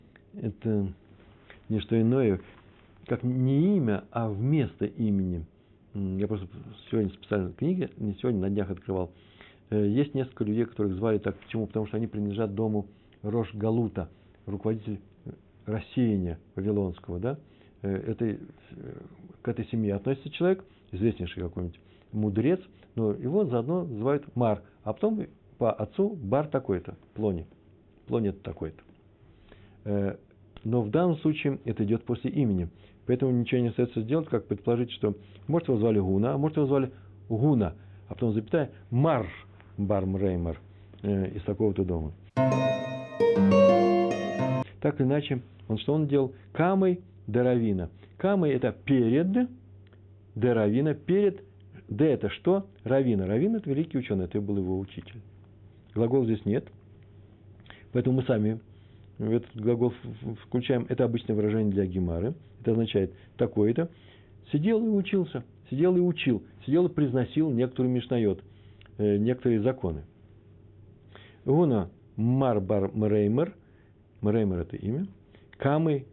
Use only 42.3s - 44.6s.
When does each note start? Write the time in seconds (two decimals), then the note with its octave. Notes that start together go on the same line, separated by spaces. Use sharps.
42.37 C3
42.52 D#5
43.20 A#4
43.36 G2
43.51 C#5
43.69 F4
44.11 D#5
44.39 C3